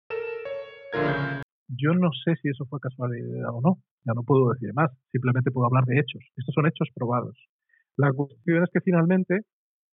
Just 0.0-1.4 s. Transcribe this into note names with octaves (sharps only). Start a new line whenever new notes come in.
A4 A#4 E7
C#5
A#1 D3 F4 A#4 G#6
C#3 G6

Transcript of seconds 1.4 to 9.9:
yo no sé si eso fue casualidad o no, ya no puedo decir más, simplemente puedo hablar de hechos. Estos son hechos probados. La cuestión es que finalmente